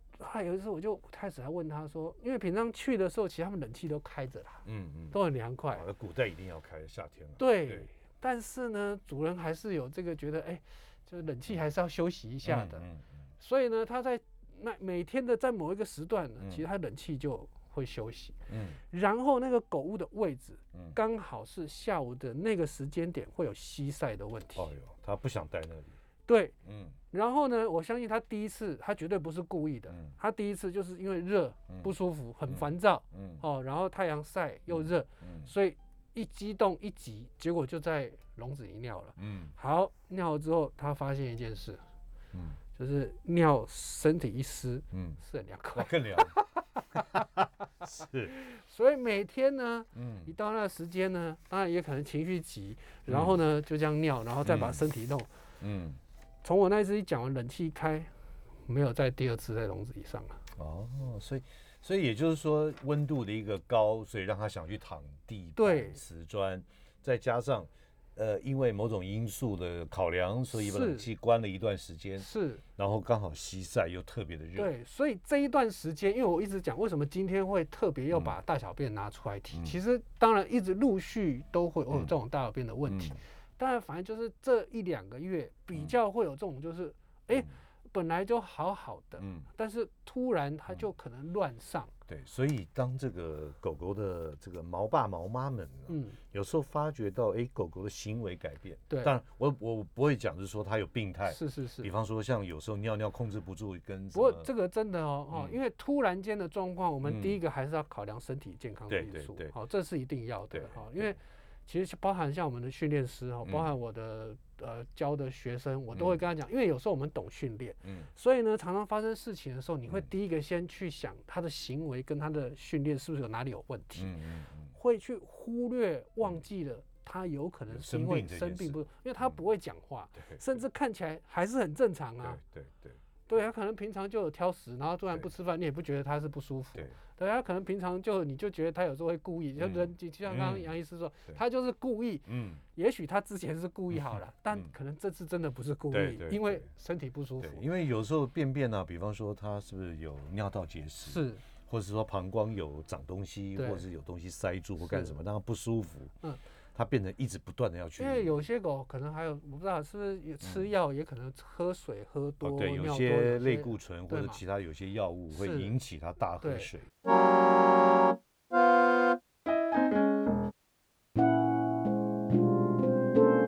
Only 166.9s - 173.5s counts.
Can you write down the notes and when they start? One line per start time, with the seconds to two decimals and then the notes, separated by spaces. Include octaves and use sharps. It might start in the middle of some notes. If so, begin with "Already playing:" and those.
167.07 F#3 G3 A#3 C#4 A#4 C#5
168.53 B3 F4 C5 F5
169.46 E4 D#5
169.72 C4 D#4 G#5
169.91 G#3 C#4
170.26 E1
171.16 A#2 C#4 E4 F#5
171.85 G#3 C5
172.30 B2 G3 G#3 D4 F4
172.79 C4 C5
173.15 A#3 C#4 D4 A4 C5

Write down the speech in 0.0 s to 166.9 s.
后来有一次我就开始还问他说，因为平常去的时候，其实他们冷气都开着啦，嗯嗯，都很凉快。古代一定要开夏天了。对，但是呢，主人还是有这个觉得，哎，就是冷气还是要休息一下的，嗯嗯，所以呢，他在那每天的在某一个时段呢，其实他冷气就。会休息，嗯，然后那个狗屋的位置，嗯，刚好是下午的那个时间点会有西晒的问题。哦哟，他不想待那里。对，嗯，然后呢，我相信他第一次，他绝对不是故意的，他第一次就是因为热不舒服，很烦躁，嗯，哦，然后太阳晒又热，嗯，所以一激动一急，结果就在笼子里尿了，嗯，好，尿了之后，他发现一件事，嗯，就是尿身体一湿，嗯，是很凉快，更凉。是，所以每天呢，嗯，一到那个时间呢，当然也可能情绪急，然后呢就这样尿，然后再把身体弄，嗯，从我那一次一讲完，冷气开，没有再第二次在笼子以上了。哦，所以，所以也就是说，温度的一个高，所以让他想去躺地对、瓷砖，再加上。呃，因为某种因素的考量，所以把冷气关了一段时间。是，然后刚好西晒又特别的热。对，所以这一段时间，因为我一直讲，为什么今天会特别要把大小便拿出来提？其实当然一直陆续都会有这种大小便的问题，当然反正就是这一两个月比较会有这种，就是哎。本来就好好的，嗯，但是突然它就可能乱上。对，所以当这个狗狗的这个毛爸毛妈们，嗯，有时候发觉到，哎，狗狗的行为改变。对，但我我不会讲，是说它有病态。是是是。比方说，像有时候尿尿控制不住，跟不过这个真的哦哦，因为突然间的状况，我们第一个还是要考量身体健康的因素。对好，这是一定要的哈，因为其实包含像我们的训练师哈，包含我的。呃，教的学生我都会跟他讲，因为有时候我们懂训练，嗯，所以呢，常常发生事情的时候，你会第一个先去想他的行为跟他的训练是不是有哪里有问题，嗯嗯嗯，会去忽略忘记了他有可能是因为生病，不，因为他不会讲话，甚至看起来还是很正常啊，对对。对他可能平常就有挑食，然后突然不吃饭，你也不觉得他是不舒服。对，他可能平常就你就觉得他有时候会故意，就人就像刚刚杨医师说，他就是故意。嗯，也许他之前是故意好了， 但可能这次真的不是故意，因为身体不舒服。因为有时候便便呢，比方说他是不是有尿道结石，是，或者是说膀胱有长东西，或者是有东西塞住或干什么，让他不舒服。嗯。它变成一直不断的要去，因为有些狗可能还有我不知道是不是也吃药，也可能喝水喝多，对，有些类固醇或者其他有些药物会引起它大喝水。